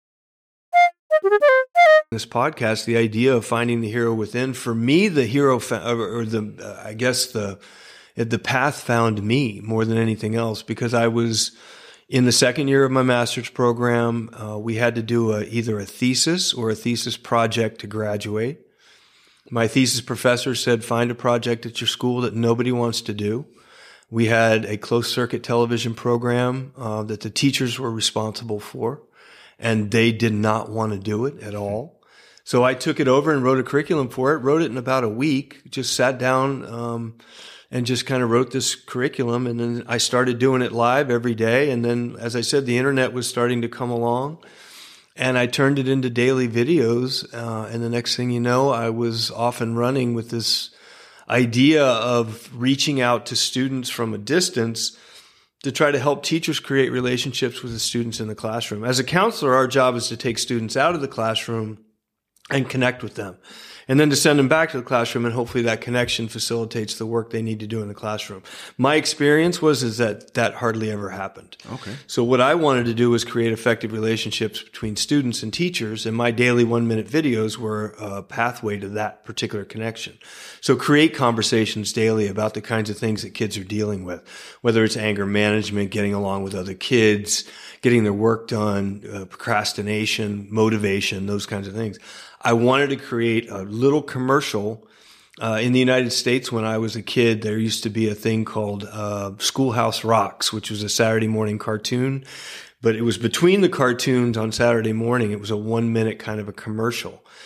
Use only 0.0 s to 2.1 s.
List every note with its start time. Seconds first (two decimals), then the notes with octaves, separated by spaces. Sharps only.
0.74 F5
1.11 D#5
1.24 G4
1.30 G#4
1.41 D5
1.49 C5
1.76 F5
1.86 D#5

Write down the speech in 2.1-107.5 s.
this podcast, the idea of finding the hero within. For me, the hero, or the, uh, I guess the, the path found me more than anything else because I was, In the second year of my master's program, uh, we had to do a, either a thesis or a thesis project to graduate. My thesis professor said, find a project at your school that nobody wants to do. We had a closed circuit television program uh, that the teachers were responsible for, and they did not want to do it at all. So I took it over and wrote a curriculum for it. Wrote it in about a week. Just sat down um, and just kind of wrote this curriculum, and then I started doing it live every day. And then, as I said, the internet was starting to come along, and I turned it into daily videos. Uh, and the next thing you know, I was off and running with this idea of reaching out to students from a distance to try to help teachers create relationships with the students in the classroom. As a counselor, our job is to take students out of the classroom and connect with them and then to send them back to the classroom and hopefully that connection facilitates the work they need to do in the classroom. My experience was is that that hardly ever happened. Okay. So what I wanted to do was create effective relationships between students and teachers and my daily 1 minute videos were a pathway to that particular connection. So create conversations daily about the kinds of things that kids are dealing with, whether it's anger management, getting along with other kids, getting their work done, uh, procrastination, motivation, those kinds of things. I wanted to create a little commercial. Uh, in the United States, when I was a kid, there used to be a thing called uh, Schoolhouse Rocks, which was a Saturday morning cartoon. But it was between the cartoons on Saturday morning. It was a one minute kind of a commercial.